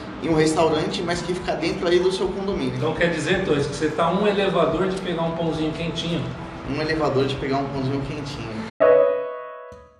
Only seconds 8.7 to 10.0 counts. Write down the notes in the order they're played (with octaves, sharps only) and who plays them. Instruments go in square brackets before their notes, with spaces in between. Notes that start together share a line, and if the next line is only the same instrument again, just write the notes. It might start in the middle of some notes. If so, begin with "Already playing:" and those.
[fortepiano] B4 C#5 D#5 E5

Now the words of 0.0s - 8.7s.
em um restaurante, mas que fica dentro aí do seu condomínio. Então quer dizer, Torres, que você está um elevador de pegar um pãozinho quentinho. Um elevador de pegar um pãozinho quentinho.